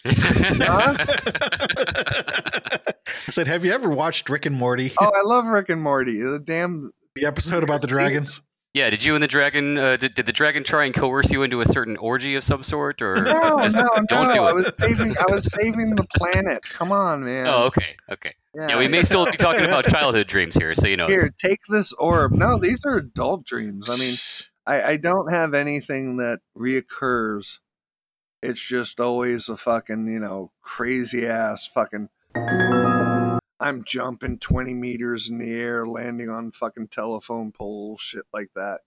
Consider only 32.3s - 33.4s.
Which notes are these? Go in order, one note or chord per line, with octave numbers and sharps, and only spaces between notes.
A#2 A#6
G#6
F#3
G#6
B3
E6
A#2 D#6
A#2
F#3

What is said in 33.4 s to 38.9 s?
I'm jumping 20 meters in the air, landing on fucking telephone poles, shit like that,